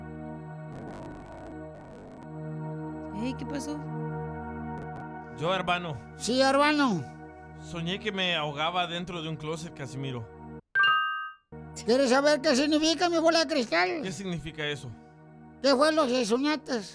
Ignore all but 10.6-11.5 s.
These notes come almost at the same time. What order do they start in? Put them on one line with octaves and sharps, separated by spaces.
G6 D6 F7 D#6